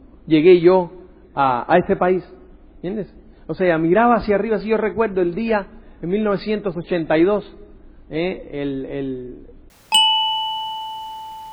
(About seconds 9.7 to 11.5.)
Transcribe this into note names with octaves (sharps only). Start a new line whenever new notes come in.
A5 F#7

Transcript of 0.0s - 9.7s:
llegué yo a, a este país. ¿Entiendes? O sea, miraba hacia arriba, si yo recuerdo el día en 1982, ¿eh? el, el,